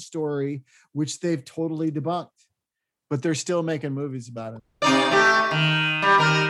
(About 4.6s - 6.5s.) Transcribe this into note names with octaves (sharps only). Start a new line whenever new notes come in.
C3 D#4 D5
A3 G4
D#3
G3
D#3 A#4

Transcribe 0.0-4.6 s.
story, which they've totally debunked. But they're still making movies about it.